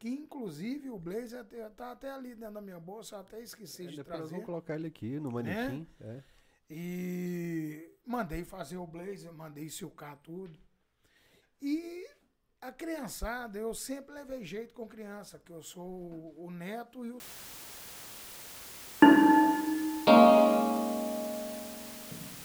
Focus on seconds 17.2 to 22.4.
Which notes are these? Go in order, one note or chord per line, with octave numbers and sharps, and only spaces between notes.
D#4
G#3 A#3 C#4 D#4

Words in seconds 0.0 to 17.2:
Que inclusive o blazer tá até ali dentro da minha bolsa, eu até esqueci de Depois nós trazer. vamos colocar ele aqui no manequim. É. E mandei fazer o blazer, mandei silcar tudo. E a criançada, eu sempre levei jeito com criança, que eu sou o neto e o